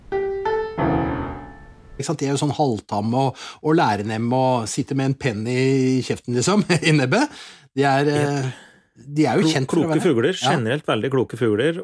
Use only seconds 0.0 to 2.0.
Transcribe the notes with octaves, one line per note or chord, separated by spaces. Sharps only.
G4
A4
E1 D2 C#3 E3